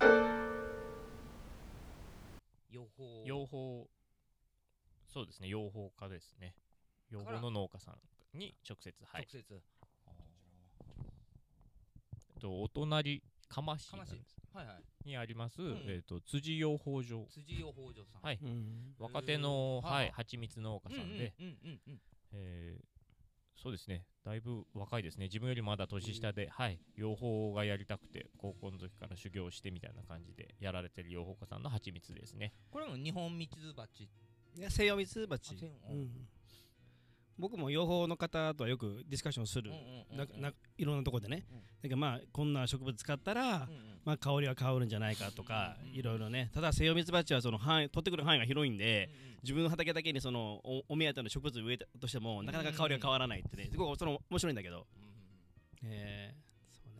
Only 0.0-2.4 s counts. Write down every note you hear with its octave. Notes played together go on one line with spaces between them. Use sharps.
A#3 A4 C5 D5 F#5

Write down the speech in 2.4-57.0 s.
養蜂？養蜂。そうですね。養蜂家ですね。養蜂の農家さんに直接はい。直。接、えっとお隣釜市なんです。はいはい。にあります、ん。えっと辻養蜂場。辻養蜂場さん。はい。うん。若手の、はい、はあ蜂蜜農家さんで、えーそうですね。だいぶ若いですね。自分よりまだ年下で、はい。養蜂がやりたくて高校の時から修行してみたいな感じでやられてる養蜂家さんの蜂蜜ですね。これも日本ミツバチいや西洋ミツバチあ西洋。うん僕も養蜂の方とはよくディスカッションする。いろんなところでね。うん。だけどまあこんな植物使ったらうんうん。まあ香りは香るんじゃないかとかうんいろいろね。ただ西洋ミツバチはその範囲取ってくる範囲が広いんでうんうん自分の畑だけにそのおお目当ての植物植えたとしてもなかなか香りが変わらないってね。すごいその面白いんだけど。うんうんうん。えーそ